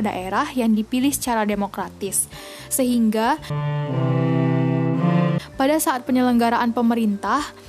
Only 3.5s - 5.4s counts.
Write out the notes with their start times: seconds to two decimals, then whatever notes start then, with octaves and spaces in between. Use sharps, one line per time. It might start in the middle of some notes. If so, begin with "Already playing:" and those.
Already playing: D3
3.90 C3 E3
4.96 D3 F3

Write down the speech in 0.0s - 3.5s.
daerah yang dipilih secara demokratis, sehingga